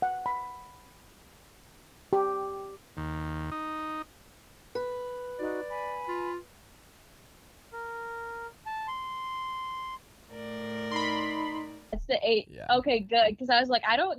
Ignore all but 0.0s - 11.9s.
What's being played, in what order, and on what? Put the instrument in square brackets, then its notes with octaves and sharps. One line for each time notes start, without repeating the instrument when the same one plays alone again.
[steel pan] F#5
B5
G4
[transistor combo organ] D#2
D#4
[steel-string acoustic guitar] B4
[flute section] D#4 F#4 [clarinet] D5
[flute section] G#5 B5
[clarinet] F4
[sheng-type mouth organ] A#4
A5
C6
[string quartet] A2 A#4 D5
[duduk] D#4 [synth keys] B5 C6